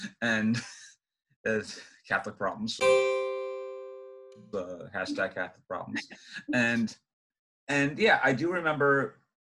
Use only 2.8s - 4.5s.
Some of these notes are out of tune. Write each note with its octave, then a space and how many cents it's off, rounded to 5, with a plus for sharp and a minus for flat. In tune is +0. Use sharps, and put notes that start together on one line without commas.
G4 +0 C5 -10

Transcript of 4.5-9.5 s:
Uh, hashtag Catholic problems, and and yeah, I do remember